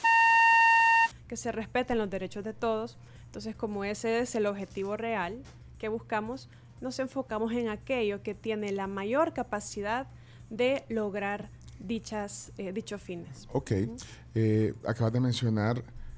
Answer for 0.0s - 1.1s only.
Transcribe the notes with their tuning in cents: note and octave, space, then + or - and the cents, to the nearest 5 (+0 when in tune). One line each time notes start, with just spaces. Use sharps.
A#5 -35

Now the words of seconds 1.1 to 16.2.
que se respeten los derechos de todos. Entonces, como ese es el objetivo real que buscamos, nos enfocamos en aquello que tiene la mayor capacidad de lograr dichas, eh, dichos fines. Ok, eh, acabas de mencionar,